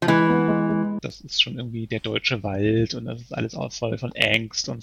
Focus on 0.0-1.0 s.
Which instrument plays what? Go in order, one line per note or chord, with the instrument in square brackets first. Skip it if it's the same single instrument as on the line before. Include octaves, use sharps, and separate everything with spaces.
[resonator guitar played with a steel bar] F3
[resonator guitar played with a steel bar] E3 [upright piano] G#3
[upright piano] B3
G#3
G#3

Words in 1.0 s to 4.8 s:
Das ist schon irgendwie der deutsche Wald und das ist alles Auswahl von Angst und